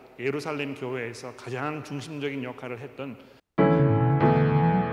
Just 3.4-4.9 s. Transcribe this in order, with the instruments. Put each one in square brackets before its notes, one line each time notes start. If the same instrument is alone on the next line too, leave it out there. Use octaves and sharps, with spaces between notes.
[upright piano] E2 D3 A3 C#4 E4 [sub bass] F#3
[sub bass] E3
C#3
A2
B2
C#3
[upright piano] E2 B2 A3 [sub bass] D3
[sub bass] D3
D3
E3
F#3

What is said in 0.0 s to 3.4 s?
예루살렘 교회에서 가장 중심적인 역할을 했던